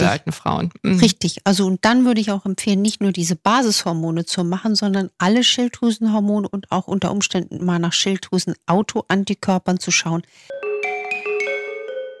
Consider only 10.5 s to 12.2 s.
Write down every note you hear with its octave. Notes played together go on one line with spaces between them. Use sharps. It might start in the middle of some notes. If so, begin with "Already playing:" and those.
Already playing: C#5
G#4
F#5 D7
F#5
D#7
G#4
C#7
C#5
A4
C5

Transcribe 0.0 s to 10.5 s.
mittelalten Frauen. Mhm. Richtig. Also und dann würde ich auch empfehlen, nicht nur diese Basishormone zu machen, sondern alle Schilddrüsenhormone und auch unter Umständen mal nach Schilddrüsen-Autoantikörpern zu schauen